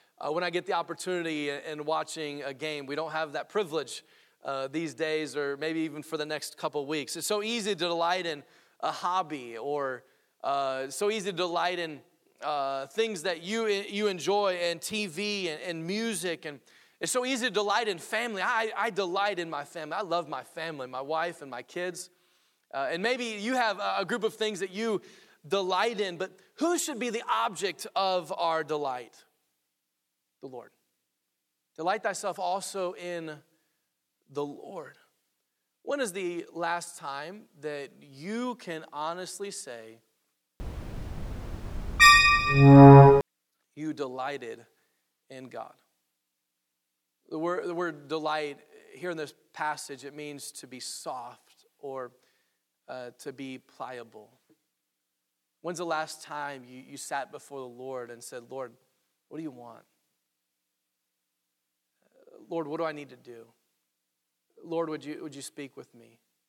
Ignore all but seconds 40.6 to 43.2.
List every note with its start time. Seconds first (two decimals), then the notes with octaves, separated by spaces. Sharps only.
42.00 D6 A#6 D#7
42.49 C#3